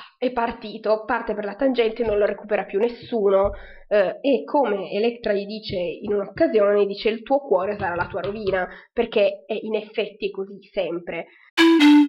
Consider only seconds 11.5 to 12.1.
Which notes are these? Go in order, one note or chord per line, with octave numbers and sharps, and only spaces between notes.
E4
D4